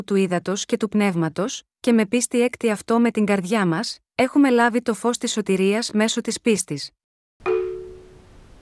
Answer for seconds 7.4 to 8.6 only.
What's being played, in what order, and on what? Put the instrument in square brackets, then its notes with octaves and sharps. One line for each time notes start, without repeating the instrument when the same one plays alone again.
[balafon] F#4 A4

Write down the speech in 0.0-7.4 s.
του Ήδατος και του Πνεύματος, και με πίστη έκτη αυτό με την καρδιά μας, έχουμε λάβει το φως της σωτηρίας μέσω της πίστης.